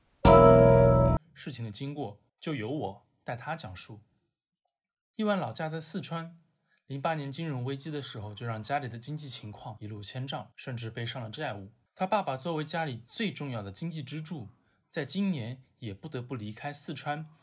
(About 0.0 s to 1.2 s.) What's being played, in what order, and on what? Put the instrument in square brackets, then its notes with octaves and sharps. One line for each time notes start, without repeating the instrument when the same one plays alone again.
[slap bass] E1 B1 [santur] A#3 E4 E6 [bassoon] A#4 [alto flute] C#5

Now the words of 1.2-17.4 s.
事情的经过就由我代他讲述。亿万老家在四川。零八年金融危机的时候，就让家里的经济情况一路千丈，甚至背上了债务。他爸爸作为家里最重要的经济支柱，在今年也不得不离开四川，